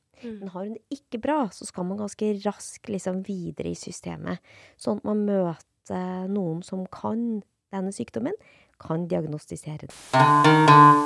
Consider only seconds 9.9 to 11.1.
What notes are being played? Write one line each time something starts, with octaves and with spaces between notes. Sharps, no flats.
C3
D3
D#3
D3